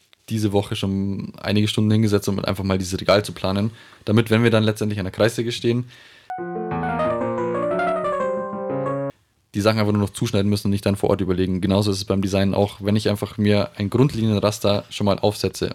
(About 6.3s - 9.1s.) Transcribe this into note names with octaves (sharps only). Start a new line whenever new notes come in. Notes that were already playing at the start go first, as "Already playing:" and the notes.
Already playing: F#5
F3
A3
E2
F#5
A#3 F5
D#5
A#2
D5
A#2 C5
F3 B4
D4 C#5
D5
F#3 E5
F5
F#3 E5
D#5
F#3 D5
C#5
G3 C5
G3
G3
C#3
C#3 C#5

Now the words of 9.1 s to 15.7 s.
die Sachen einfach nur noch zuschneiden müssen und nicht dann vor Ort überlegen. Genauso ist es beim Design auch, wenn ich einfach mir ein Grundlinienraster schon mal aufsetze.